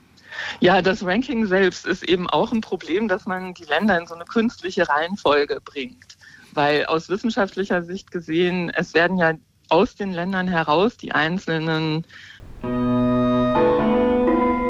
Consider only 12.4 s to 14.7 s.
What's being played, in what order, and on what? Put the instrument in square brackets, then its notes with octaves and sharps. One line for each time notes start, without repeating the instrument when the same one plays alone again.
[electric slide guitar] B2 [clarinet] D#5
[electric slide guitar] D3 [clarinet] A3 [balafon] F4 B4 [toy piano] A5
[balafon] A3 [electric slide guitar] B3 [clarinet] D4
[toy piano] F4 [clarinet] F5